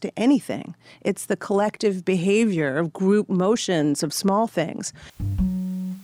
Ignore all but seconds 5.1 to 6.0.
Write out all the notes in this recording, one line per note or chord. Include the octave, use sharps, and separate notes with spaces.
G2
F#3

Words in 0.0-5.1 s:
to anything. It's the collective behavior of group motions of small things.